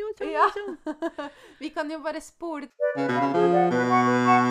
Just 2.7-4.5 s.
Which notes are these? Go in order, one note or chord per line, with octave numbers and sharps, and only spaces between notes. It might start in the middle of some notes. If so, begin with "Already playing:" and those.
B4 D5
C#3 B4
B2
F5 B5
C#3
F3 G#4
D5 F#5
B2 B4
F#5 C#6
B4
F#5 A5 C#6